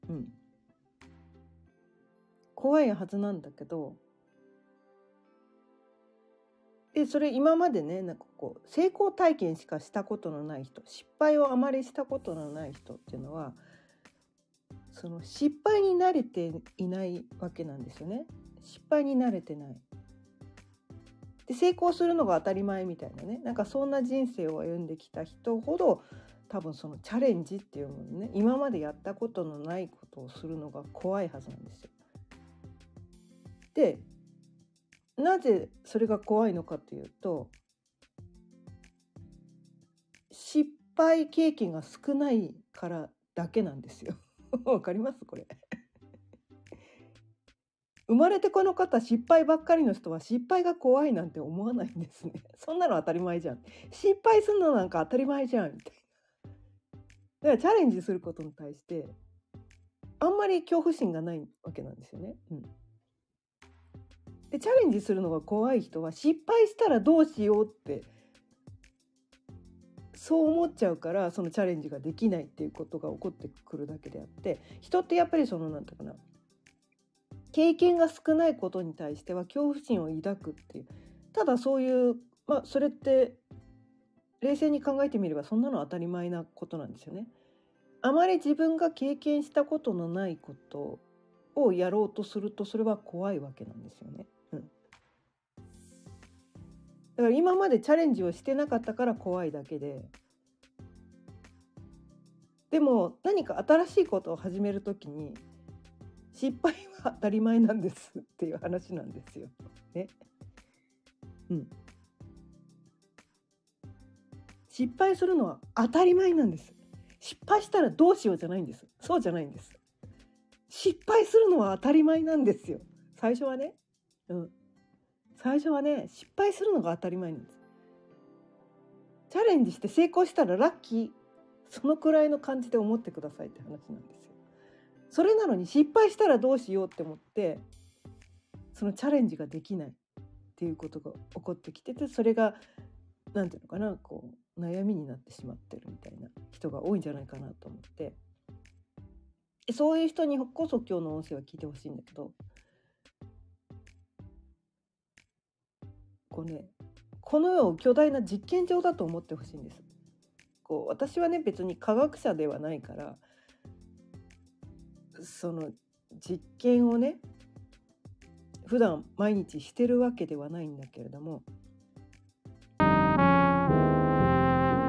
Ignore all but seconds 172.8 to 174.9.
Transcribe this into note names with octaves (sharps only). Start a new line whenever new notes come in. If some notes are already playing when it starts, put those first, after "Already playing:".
Already playing: G1 F2 D3 G3 C4 D#4
F2 C#3 F3 C#4
D#2 D#3 G#3 B3 C4 E4
F1 F2 C3
C#3 F3 A#3 C#4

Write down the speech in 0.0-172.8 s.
うん、怖いはずなんだけどでそれ今までねなんかこう成功体験しかしたことのない人失敗をあまりしたことのない人っていうのはその失敗に慣れていないわけなんですよね。失敗に慣れてない。で成功するのが当たり前みたいなね。なんかそんな人生を歩んできた人ほど多分そのチャレンジっていうものね今までやったことのないことをするのが怖いはずなんですよ。でなぜそれが怖いのかというと失敗経験が少ないからだけなんですよ。わかります？これ。生まれてこの方失敗ばっかりの人は失敗が怖いなんて思わないんですね。そんなの当たり前じゃん。失敗するのなんか当たり前じゃんみたいな。だからチャレンジすることに対してあんまり恐怖心がないわけなんですよね。うん、でチャレンジするのが怖い人は失敗したらどうしようってそう思っちゃうからそのチャレンジができないっていうことが起こってくるだけであって人ってやっぱりその何て言うかな経験が少ないことに対しては恐怖心を抱くっていうただそういうまあそれって冷静に考えてみればそんなの当たり前なことなんですよね。あまり自分が経験したことのないことをやろうとするとそれは怖いわけなんですよね。うん、だから今までチャレンジをしてなかったから怖いだけででも何か新しいことを始める時に失敗は当たり前なんですっていう話なんですよ。ね。うん。失敗するのは当たり前なんです。失敗したらどうしようじゃないんです。そうじゃないんです。失敗するのは当たり前なんですよ。最初はね。うん。最初はね、失敗するのが当たり前なんです。チャレンジして成功したらラッキー。そのくらいの感じで思ってくださいって話なんですよ。それなのに失敗したらどうしようって思ってそのチャレンジができないっていうことが起こってきててそれが何て言うのかなこう悩みになってしまってるみたいな人が多いんじゃないかなと思ってそういう人にこそ今日の音声は聞いてほしいんだけどこうねこの世を巨大な実験場だと思ってほしいんです。こう私はね別に科学者ではないからその実験をね普段毎日してるわけではないんだけれども